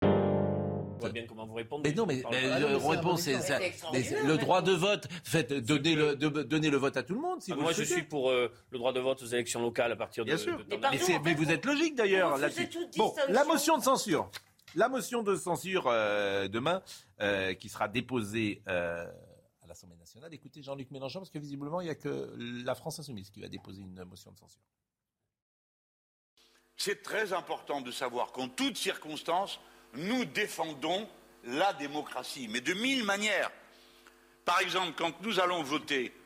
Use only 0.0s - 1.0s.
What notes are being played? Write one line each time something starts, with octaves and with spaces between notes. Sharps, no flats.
G2 D3 F3 G3 G#3 A#3